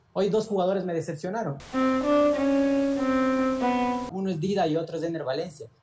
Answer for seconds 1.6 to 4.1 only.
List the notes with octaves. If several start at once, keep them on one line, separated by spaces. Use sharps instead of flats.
C4
D4
C#4
C4
B3